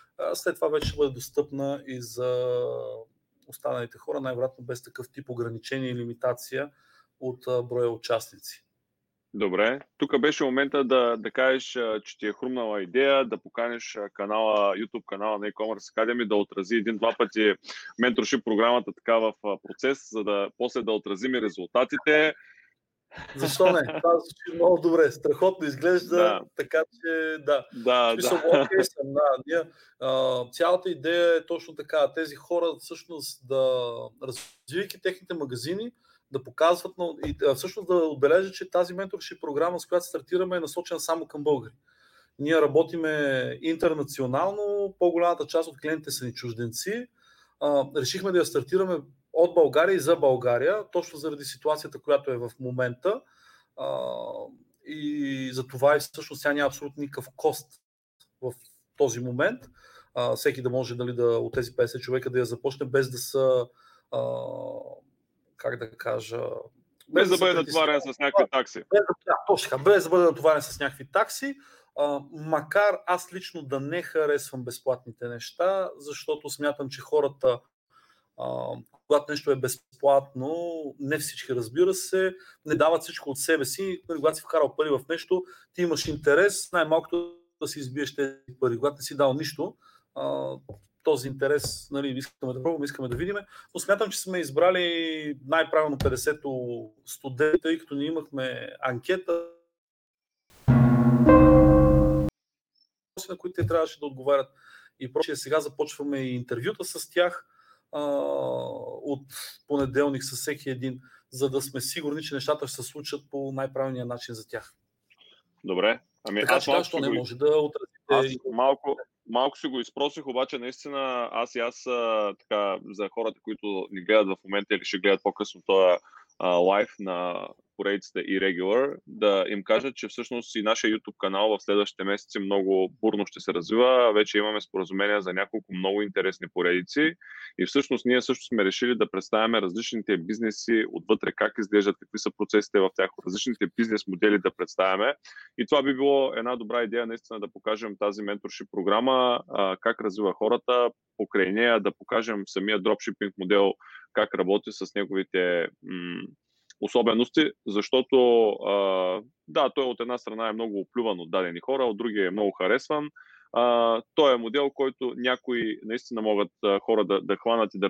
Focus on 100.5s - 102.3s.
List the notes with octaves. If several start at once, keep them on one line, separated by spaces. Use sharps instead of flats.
C3 A#3 B3
F1 C#2 D#4 C5